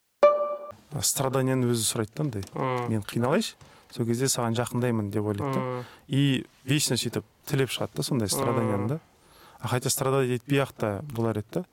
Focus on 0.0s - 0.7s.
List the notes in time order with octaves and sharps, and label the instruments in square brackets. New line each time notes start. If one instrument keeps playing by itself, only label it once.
[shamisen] D5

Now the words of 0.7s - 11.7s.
Страданияны өзі сұрайды да андай. Мен қиналайыншы сол кезде саған жақындаймын деп ойлайды да. И вечно сөйтіп тілеп шығады да сондай страданияны да. А хотя страдать етпей ақ та болар еді да.